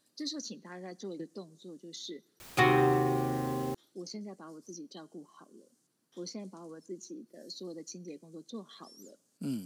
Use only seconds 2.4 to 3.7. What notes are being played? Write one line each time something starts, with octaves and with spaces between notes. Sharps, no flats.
D#2 C3 F#4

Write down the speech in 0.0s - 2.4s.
这时候请大家再做一个动作，就是